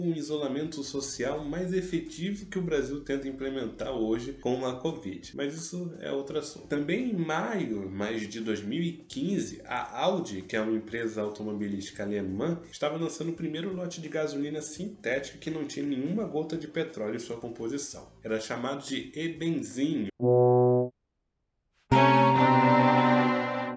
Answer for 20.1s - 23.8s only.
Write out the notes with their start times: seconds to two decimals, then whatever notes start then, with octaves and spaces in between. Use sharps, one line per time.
20.22 B2
21.92 C3 A3 C#4 A#5
22.35 B2 C4 D4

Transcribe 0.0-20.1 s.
um isolamento social mais efetivo que o Brasil tenta implementar hoje hoje com a Covid. Mas isso é outro assunto. Também em maio, mais de 2015, a Audi, que é uma empresa automobilística alemã, estava lançando o primeiro lote de gasolina sintética que não tinha nenhuma gota de petróleo em sua composição. Era chamado de e-benzine